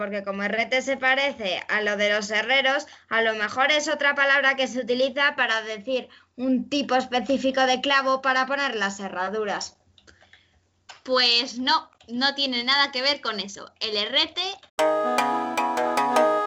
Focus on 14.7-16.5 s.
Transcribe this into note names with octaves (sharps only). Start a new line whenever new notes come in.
D#3 G#4
B3
C#3
E4
C#3 B3
B2
G#4
C#3
G#4
D#3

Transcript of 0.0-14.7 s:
porque como herrete se parece a lo de los herreros, a lo mejor es otra palabra que se utiliza para decir un tipo específico de clavo para poner las herraduras. Pues no, no tiene nada que ver con eso. El herrete